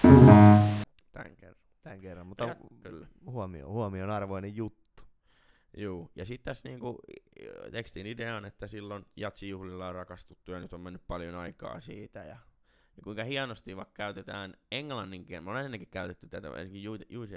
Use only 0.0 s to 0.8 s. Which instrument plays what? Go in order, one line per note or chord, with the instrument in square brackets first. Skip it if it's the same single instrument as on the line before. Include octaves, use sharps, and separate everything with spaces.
[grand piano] F2
C#3
B2
C#3
G#2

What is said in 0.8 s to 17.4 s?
Tän kerran. tämän kerran, mutta Ja, kyllä. huomio, huomion arvoinen juttu. Juu, ja sitten tässä niinku, tekstin idea on, että silloin jatsijuhlilla on rakastuttu ja nyt on mennyt paljon aikaa siitä. Ja, ja kuinka hienosti vaikka käytetään englannin kielen, mä olen ennenkin käytetty tätä ensinnäkin Ju- Juisin